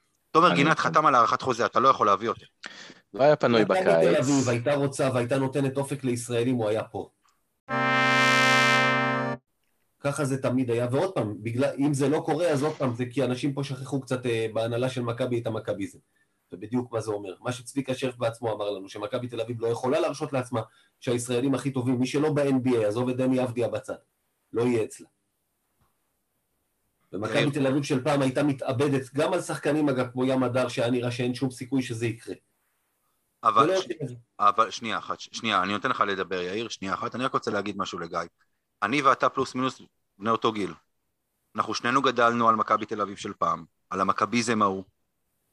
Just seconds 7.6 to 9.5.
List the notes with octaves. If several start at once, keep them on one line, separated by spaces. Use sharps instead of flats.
C3 A#3 C4 D5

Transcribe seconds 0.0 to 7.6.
תומר גינת חתם על הארכת חוזה, אתה לא יכול להביא אותו. לא היה פנוי בקיץ. הייתה רוצה והייתה נותנת אופק לישראלים, הוא היה פה.